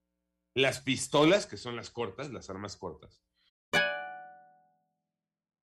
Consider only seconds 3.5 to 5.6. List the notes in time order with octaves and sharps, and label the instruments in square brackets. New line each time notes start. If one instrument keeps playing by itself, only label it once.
[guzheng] D5 F#5 G#5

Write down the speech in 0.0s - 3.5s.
Las pistolas, que son las cortas, las armas cortas.